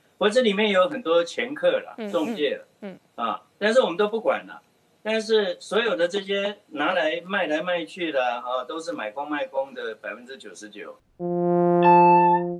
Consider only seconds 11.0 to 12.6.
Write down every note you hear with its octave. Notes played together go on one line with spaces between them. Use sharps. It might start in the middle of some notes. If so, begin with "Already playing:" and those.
F3
A5